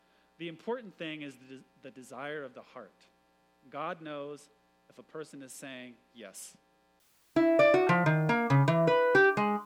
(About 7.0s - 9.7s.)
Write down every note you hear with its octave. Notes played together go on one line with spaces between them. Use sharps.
E4
D5
F#4
F3
D#3
A#3
C#3
E3
B4
G4
G#3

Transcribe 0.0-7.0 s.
The important thing is the, the desire of the heart. God knows if a person is saying, Yes,